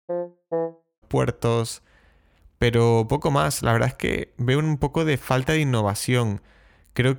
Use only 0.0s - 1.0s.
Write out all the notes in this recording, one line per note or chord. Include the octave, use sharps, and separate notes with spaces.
F3
E3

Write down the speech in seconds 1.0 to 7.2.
puertos, pero poco más. La verdad es que veo un poco de falta de innovación. Creo